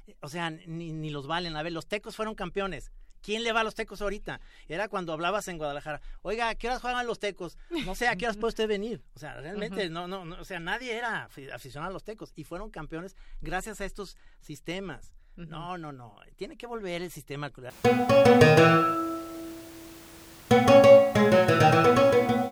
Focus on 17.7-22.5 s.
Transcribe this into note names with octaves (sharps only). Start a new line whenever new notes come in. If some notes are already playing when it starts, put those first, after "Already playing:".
B3
C#4
B3
D#3
E3
B3
C#4
C#4
G#3
F#3
E3
D#3
E3
B3
C#4
B3
B3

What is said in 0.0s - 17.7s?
o sea, ni, ni los valen. A ver, los tecos fueron campeones. ¿Quién le va a los tecos ahorita? Era cuando hablabas en Guadalajara. Oiga, ¿a qué horas juegan los tecos? No sé, ¿a qué horas puede usted venir? O sea, realmente, no, no, no, o sea, nadie era aficionado a los tecos y fueron campeones gracias a estos sistemas. No, no, no. Tiene que volver el sistema